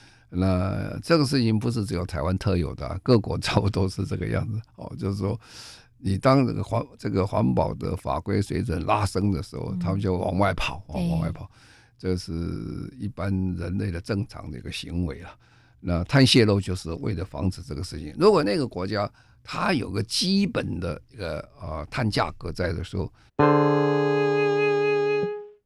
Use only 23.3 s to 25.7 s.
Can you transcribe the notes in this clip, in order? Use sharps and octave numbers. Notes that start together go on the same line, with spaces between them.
D3 G#4 C5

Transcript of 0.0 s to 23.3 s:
那这个事情不是只有台湾特有的，各国差不多是这个样子哦，就是说。你当这个环这个环保的法规水准拉升的时候，他们就往外跑，往外跑，这是一般人类的正常的一个行为了。那碳泄漏就是为了防止这个事情。如果那个国家它有个基本的一个呃碳价格在的时候，